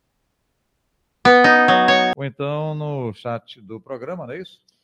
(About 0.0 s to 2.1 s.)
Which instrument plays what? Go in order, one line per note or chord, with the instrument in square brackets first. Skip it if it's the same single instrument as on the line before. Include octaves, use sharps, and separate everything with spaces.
[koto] B3
D#4
F#3
C#5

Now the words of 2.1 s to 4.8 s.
Ou então no chat do programa, não é isso?